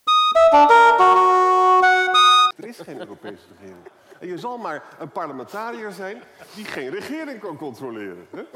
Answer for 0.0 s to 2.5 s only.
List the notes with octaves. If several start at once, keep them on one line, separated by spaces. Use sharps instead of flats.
D#6
E5
D4
A#4
F#4
F#4
F#5
D#6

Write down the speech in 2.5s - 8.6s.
Er is geen Europese regering. En je zal maar een parlementariër zijn die geen regering kan controleren.